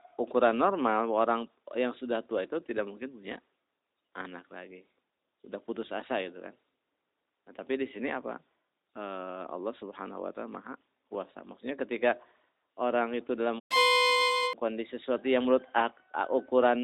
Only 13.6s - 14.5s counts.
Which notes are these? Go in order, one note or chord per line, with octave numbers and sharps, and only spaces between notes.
B4 C6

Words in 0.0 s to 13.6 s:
ukuran normal orang yang sudah tua itu tidak mungkin punya anak lagi. Sudah putus asa gitu kan. Nah, tapi di sini apa? E, Allah Subhanahu wa taala Maha kuasa. Maksudnya ketika orang itu dalam